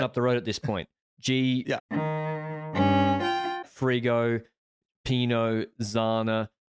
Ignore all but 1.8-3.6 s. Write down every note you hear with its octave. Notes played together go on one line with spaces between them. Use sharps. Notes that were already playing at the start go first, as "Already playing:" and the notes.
D#3
G2 C#4
F4 G5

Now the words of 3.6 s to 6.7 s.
Frigo, Pinot, Zana,